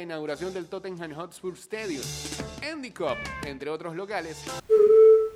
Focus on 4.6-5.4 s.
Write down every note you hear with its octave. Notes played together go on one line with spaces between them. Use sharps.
A4
G#4
A4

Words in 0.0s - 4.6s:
inauguración del Tottenham Hotspur Stadium. Andy Cup, entre otros locales,